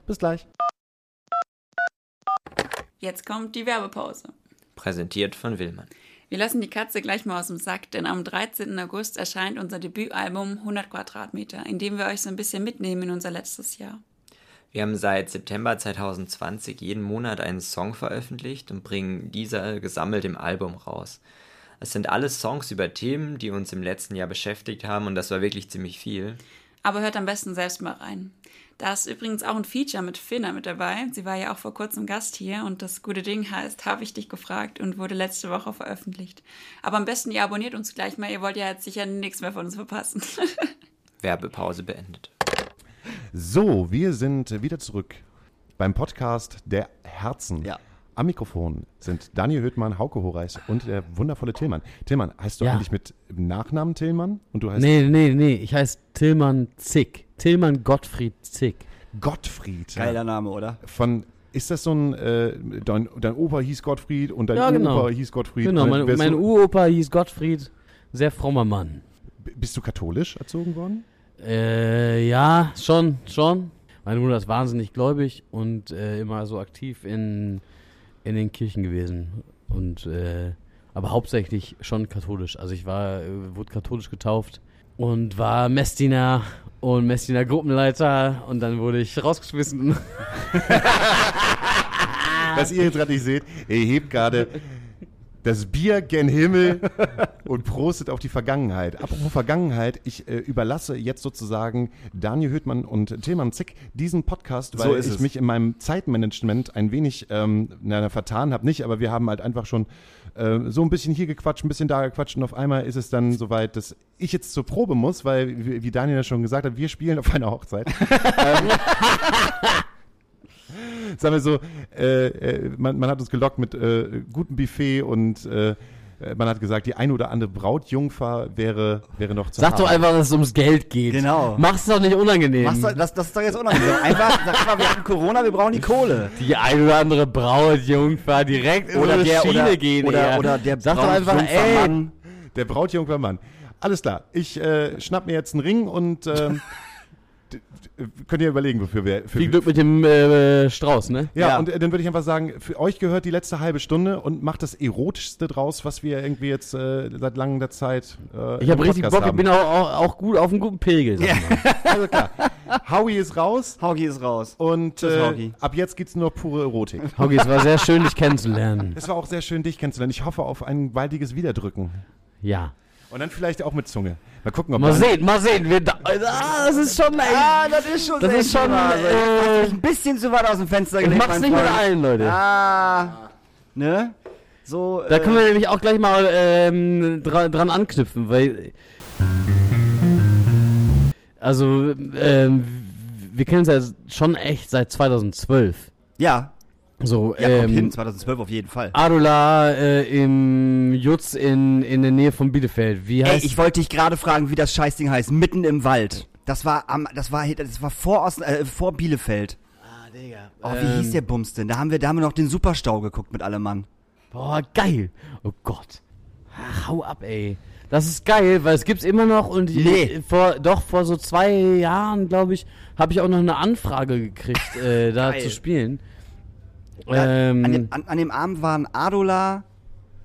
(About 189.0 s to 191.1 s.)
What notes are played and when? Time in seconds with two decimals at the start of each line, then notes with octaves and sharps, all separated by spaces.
189.20 F#2
189.47 G2
189.71 A#2
190.02 F3
190.18 G#2
190.47 A#2
190.88 C#2